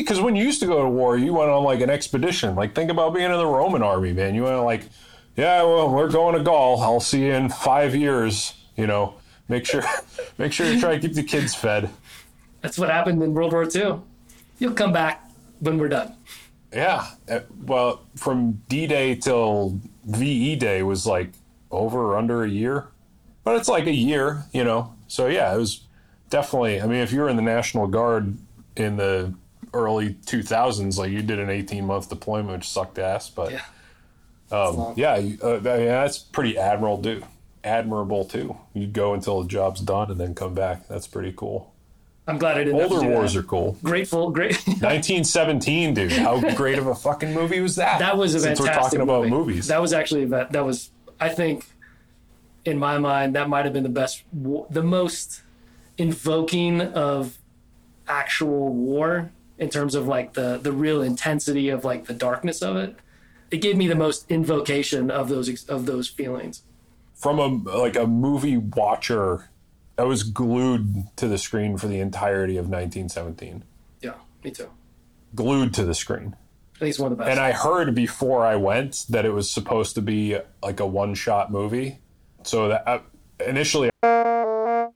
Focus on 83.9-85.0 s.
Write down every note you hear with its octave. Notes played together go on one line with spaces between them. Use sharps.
A#3
A#3
A3
A#3